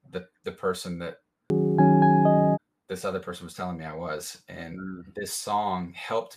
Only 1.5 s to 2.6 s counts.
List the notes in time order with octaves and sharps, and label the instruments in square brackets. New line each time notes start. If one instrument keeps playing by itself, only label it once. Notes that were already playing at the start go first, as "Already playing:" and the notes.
Already playing: [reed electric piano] D#3 F#3 C#4 F#4 G#4
D#3 F#3 C#4 G#5
G#5
D#5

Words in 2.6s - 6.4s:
this other person was telling me I was. And mm. this song helped